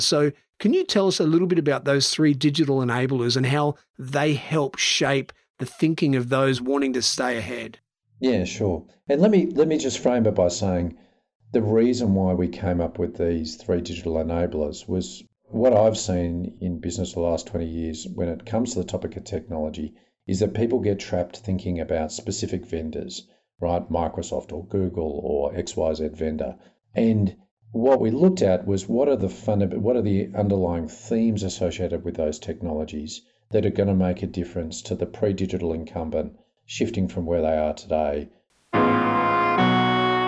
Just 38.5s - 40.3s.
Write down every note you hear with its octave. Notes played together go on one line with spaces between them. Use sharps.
A1 G#2 G#3 B3 F4
B1 B2 F#3 F#4